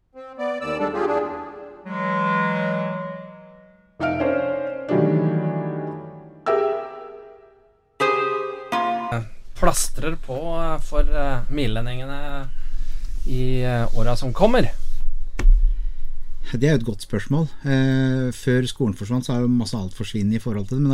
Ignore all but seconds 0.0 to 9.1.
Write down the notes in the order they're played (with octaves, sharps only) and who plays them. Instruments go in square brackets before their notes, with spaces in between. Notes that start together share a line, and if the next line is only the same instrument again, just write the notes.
[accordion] C4
B3 D5
D#2 D5 E6
G3 G#3 D4 A4
F4 G4 G#4
E2 D4 G#4
[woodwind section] E3 F#3 G#3
[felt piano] F1 D#4 E5 F5 F6 D7
C#4 D4 A#4 C5
D#3 E3 F#3 G3 A3 D4
G4 G#4 A#4 E5 G5 E6
[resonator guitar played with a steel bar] G4 G#4 C5
A#3 F4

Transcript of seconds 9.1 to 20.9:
plastrer på uh, for eh, milendingene i uh, åra som kommer? Det er jo et godt spørsmål. Eh, før skolen forsvant, så har jo masse alt forsvunnet i forhold til det, men